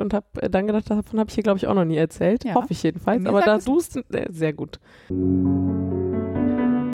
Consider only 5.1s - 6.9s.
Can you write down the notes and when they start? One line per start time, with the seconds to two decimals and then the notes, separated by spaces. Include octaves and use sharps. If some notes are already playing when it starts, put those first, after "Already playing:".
Already playing: F#2 F#3 A3
5.23 C#3
5.45 C#3
5.68 A3
5.91 F#3
6.13 A3
6.35 D3 B3
6.58 B3